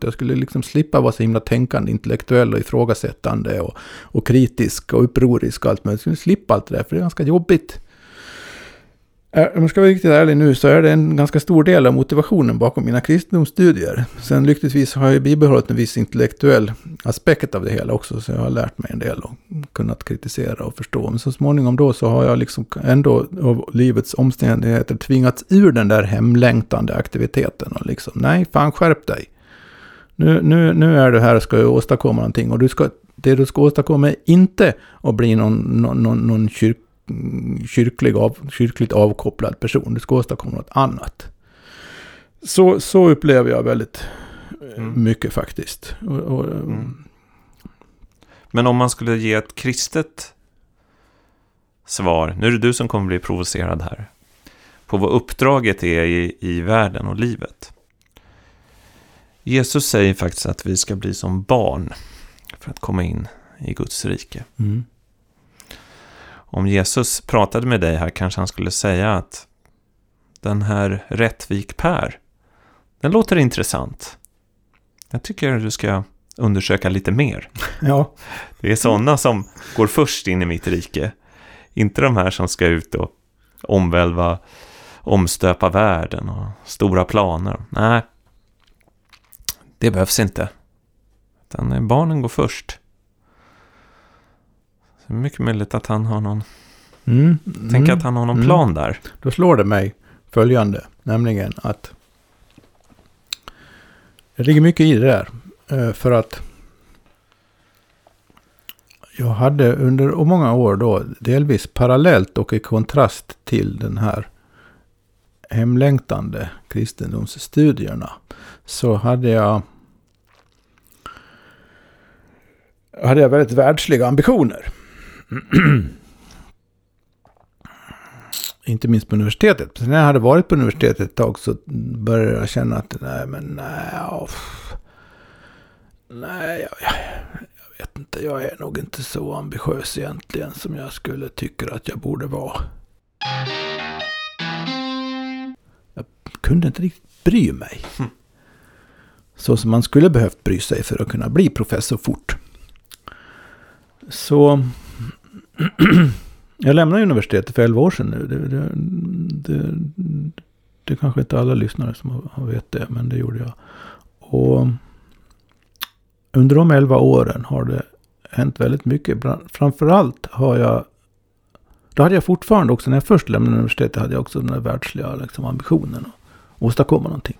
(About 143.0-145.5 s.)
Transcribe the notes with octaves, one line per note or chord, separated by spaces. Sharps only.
C3 G#5
D#4 G4
D#2
D#5
A#2 E3
C4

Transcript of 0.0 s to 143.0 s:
Jag skulle liksom slippa vara så himla tänkande, intellektuell och ifrågasättande och, och kritisk och upprorisk och allt möjligt. Jag skulle slippa allt det där, för det är ganska jobbigt. Eh, om jag ska vara riktigt ärlig nu så är det en ganska stor del av motivationen bakom mina kristendomsstudier. Sen lyckligtvis har jag bibehållit en viss intellektuell aspekt av det hela också. Så jag har lärt mig en del och kunnat kritisera och förstå. Men så småningom då så har jag liksom ändå av livets omständigheter tvingats ur den där hemlängtande aktiviteten. Och liksom, nej, fan skärp dig. Nu, nu, nu är du här och ska åstadkomma någonting. Och du ska, det du ska åstadkomma är inte att bli någon, någon, någon, någon kyrk kyrklig av, kyrkligt avkopplad person. Du ska åstadkomma något annat. Så, så upplever jag väldigt eh, Mm. mycket faktiskt. Och, och, Mm. Men om man skulle ge ett kristet svar, nu är det du som kommer bli provocerad här, på vad uppdraget är i, i världen och livet. Jesus säger faktiskt att vi ska bli som barn för att komma in i Guds rike. Mm. Om Jesus pratade med dig här kanske han skulle säga att den här Rättvik Per, den låter intressant. Jag tycker du ska undersöka lite mer. Ja, Det är sådana som går först in i mitt rike. Inte de här som ska ut och omvälva, omstöpa världen och stora planer. Nej, det behövs inte. Utan barnen går först. Så mycket möjligt att han har någon, mm. tänk mm. att han har någon Mm. plan där. Då slår det mig följande, nämligen att det ligger mycket i det där. eh, För att jag hade under många år då, delvis parallellt och i kontrast till den här hemlängtande kristendomsstudierna, så hade jag hade jag väldigt världsliga ambitioner. Inte minst på universitetet. Sen när jag hade varit på universitetet ett tag så började jag känna att nej men nej. pff. Nej, jag, jag, jag vet inte. Jag är nog inte så ambitiös egentligen som jag skulle tycka att jag borde vara.